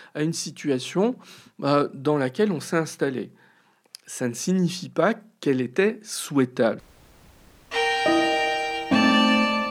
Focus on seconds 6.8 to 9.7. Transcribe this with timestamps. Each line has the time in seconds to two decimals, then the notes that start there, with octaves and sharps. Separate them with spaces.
7.71 A#4 G5
8.06 E4 D#5
8.91 A3 C4 D#4 D5 A5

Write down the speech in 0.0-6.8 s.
à une situation euh, dans laquelle on s'est installé. Ça ne signifie pas qu'elle était souhaitable.